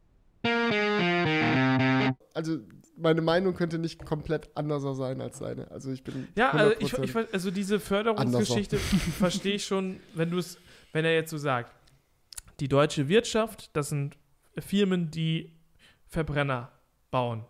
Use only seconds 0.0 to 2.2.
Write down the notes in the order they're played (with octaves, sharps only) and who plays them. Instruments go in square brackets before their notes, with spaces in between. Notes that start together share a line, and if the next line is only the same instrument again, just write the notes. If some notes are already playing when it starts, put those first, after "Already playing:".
[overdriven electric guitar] A#3
G#3
F3
D#3
A#2
C3
C3
G#3